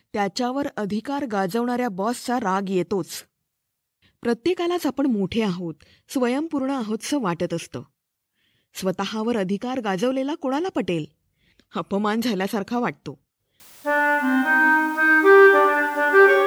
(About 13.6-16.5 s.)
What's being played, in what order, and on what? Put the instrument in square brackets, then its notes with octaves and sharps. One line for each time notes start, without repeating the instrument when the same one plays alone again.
[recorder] D4
C4
D#4
D#4
G4
D4
D4
G4
C#5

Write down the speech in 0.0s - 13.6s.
त्याच्यावर अधिकार गाजवणाऱ्या बॉसचा राग येतोच. प्रत्येकालाच आपण मोठे आहोत स्वयंपूर्ण आहोतसं वाटत असतं. स्वतःवर अधिकार गाजवलेला कोणाला पटेल? अपमान झाल्यासारखा वाटतो.